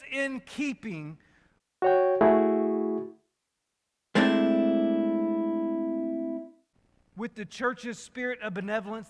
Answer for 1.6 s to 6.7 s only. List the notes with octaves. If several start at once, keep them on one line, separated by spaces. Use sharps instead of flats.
F#4 C#5 G5
A3 E4 F#4 G#4
G#3 A3 C4 D4 E4